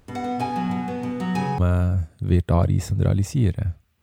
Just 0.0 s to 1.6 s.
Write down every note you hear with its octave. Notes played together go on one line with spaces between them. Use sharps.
B2
F#5
B3
B2 G#5
F#3
B2
B3
B2
F#3
C#3 G#5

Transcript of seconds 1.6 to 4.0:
man wird anreissen und realisieren